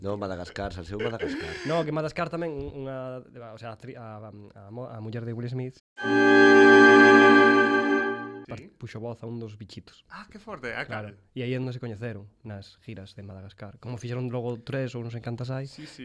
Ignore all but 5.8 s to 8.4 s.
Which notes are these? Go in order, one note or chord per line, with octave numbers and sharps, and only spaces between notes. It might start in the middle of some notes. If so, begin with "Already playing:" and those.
A#2 D4 G4 G#5 G6